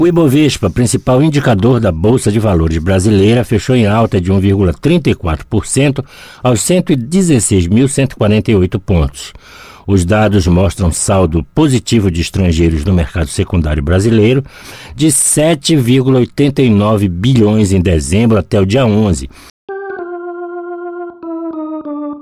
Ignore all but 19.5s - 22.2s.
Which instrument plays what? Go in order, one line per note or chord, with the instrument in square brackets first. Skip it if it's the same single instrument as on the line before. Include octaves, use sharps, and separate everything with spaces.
[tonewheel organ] G4
F#4
F4
E4
D#4
D4